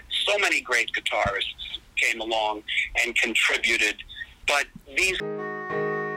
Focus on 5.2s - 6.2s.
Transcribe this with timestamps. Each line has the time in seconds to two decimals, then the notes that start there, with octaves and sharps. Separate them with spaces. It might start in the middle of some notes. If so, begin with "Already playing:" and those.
Already playing: D#3 G#3 D#4 G#4
5.38 F#4
5.69 D#3 G#3 D#4 G#4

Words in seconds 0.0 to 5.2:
so many great guitarists came along and contributed, but these